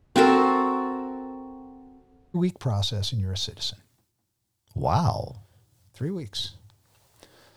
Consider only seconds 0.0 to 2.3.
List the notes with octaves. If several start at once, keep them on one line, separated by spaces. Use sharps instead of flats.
C4 F#4 A4 A#4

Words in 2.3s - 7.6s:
week process, and you're a citizen. Wow. Three weeks.